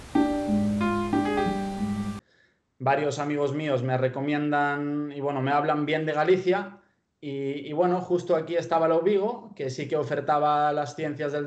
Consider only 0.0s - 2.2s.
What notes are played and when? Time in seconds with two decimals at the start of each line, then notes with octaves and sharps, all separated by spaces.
0.15 D4 G4
0.47 G#2
0.80 G#2 F4
1.13 D4 G4
1.25 G#4
1.37 G4
1.46 G3
1.78 G#2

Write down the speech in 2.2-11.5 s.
Varios amigos míos me recomiendan y bueno, me hablan bien de Galicia. Y, y bueno, justo aquí estaba la Vigo, que sí que ofertaba las ciencias del